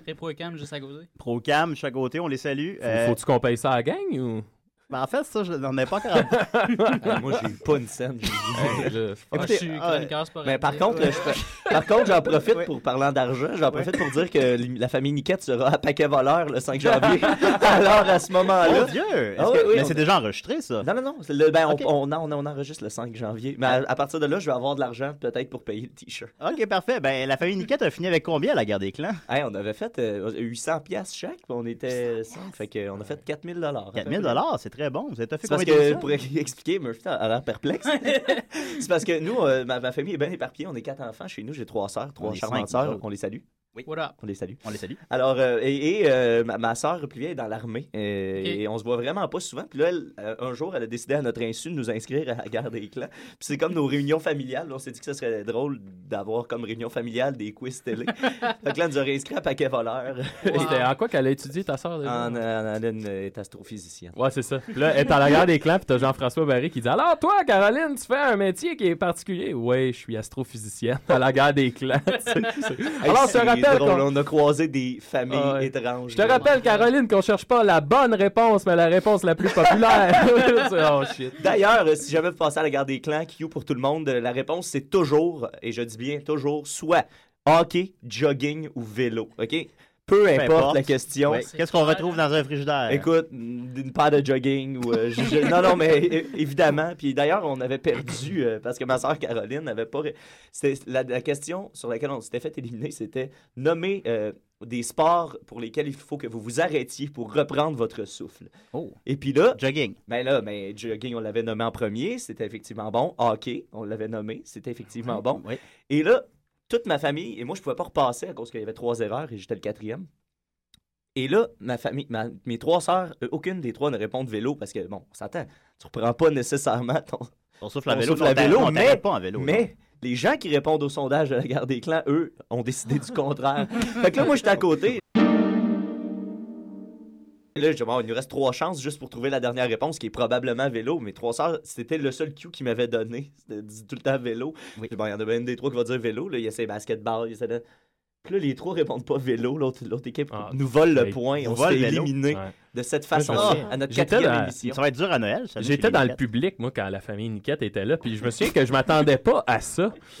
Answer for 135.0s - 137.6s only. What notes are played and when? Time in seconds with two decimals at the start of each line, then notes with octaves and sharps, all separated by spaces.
135.15 G3 A3 A#3 D4 D#4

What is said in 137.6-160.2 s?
Là, je dis, bon, il nous reste trois chances juste pour trouver la dernière réponse, qui est probablement vélo. Mes trois sœurs, c'était le seul cue qu'ils m'avaient donné. C'était dit tout le temps vélo. Oui. Puis Bon, il y en a bien une des trois qui va dire vélo. Là, il y a ces basketball, il y a ces- Puis là, les trois répondent pas vélo. L'autre, l'autre équipe Ah, nous vole le point. nous On se vole fait vélo. éliminer Ouais. de cette Moi, je façon me là souviens. à notre quatrième dans- émission. Ça va être dur à Noël. ça, J'étais dans les le public, moi, quand la famille Niquette était là, puis je me souviens que je m'attendais pas à ça.